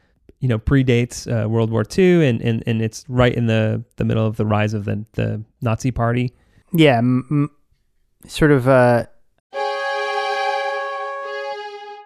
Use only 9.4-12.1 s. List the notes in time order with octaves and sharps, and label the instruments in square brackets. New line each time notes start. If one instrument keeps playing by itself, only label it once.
[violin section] G#4 G5 [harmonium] C#5
[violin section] G#4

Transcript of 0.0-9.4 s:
you know predates uh, World War II and, and and it's right in the the middle of the rise of the the Nazi Party. Yeah, m- m- sort of uh,